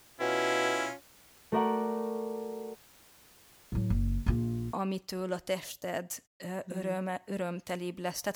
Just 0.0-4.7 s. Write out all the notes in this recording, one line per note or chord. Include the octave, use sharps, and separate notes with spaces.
B2 C#4 E4 F4
A3 F#4 A#4 D5 F#5
A2 F#3
F#1
A#1 F4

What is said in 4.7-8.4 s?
amitől a tested hmm. öröme, örömtelibb lesz. Tehát,